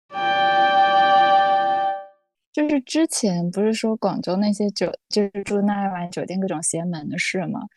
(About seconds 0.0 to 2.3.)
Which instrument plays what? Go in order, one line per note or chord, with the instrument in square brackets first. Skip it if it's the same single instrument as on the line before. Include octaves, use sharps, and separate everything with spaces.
[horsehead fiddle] D5 G5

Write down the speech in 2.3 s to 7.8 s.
就是之前不是说广州那些酒，就是住那一晚酒店各种邪门的事吗，